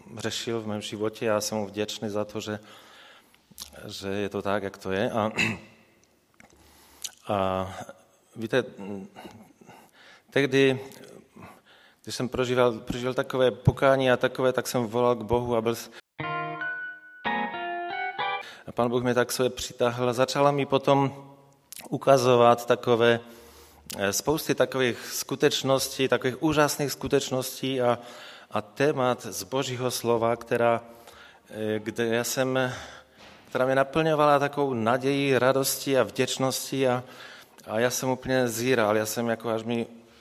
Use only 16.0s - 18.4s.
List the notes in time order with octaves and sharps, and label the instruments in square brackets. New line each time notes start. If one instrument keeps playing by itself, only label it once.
[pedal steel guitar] D#3 F4
F#6
F#3 A3 B3 G#5 A#5
F4
G4 F#5
G#4 B4 D5 G5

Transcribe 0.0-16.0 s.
řešil v mém životě. Já jsem mu vděčný za to, že, že je to tak, jak to je. A, a víte, tehdy, když jsem prožíval, prožíval takové pokání a takové, tak jsem volal k Bohu a, byl,